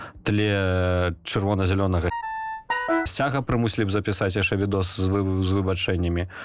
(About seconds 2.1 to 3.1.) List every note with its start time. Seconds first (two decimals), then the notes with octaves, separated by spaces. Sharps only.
2.11 A#5
2.23 A5
2.70 B4 A#5
2.89 E4 E5 F#5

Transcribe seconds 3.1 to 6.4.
сцяга прымусілі б запісаць яшчэ відос з, вы, з выбачэннямі.